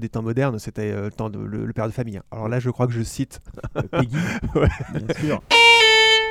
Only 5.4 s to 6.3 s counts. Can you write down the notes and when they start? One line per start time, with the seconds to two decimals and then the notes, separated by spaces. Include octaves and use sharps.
5.51 A#4
5.81 A4